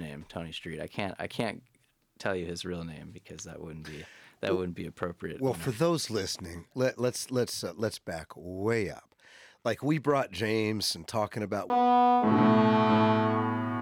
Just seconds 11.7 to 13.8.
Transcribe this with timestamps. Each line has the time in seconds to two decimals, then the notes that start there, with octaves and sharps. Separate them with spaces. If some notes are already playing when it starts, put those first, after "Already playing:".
Already playing: B3
12.23 A2 A3
12.31 B2
12.38 A2
12.90 A2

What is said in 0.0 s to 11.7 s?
name, Tony Street. I can't I can't tell you his real name because that wouldn't be that wouldn't be appropriate. Well, for those listening, let, let's let's uh, let's back way up. Like we brought James and talking about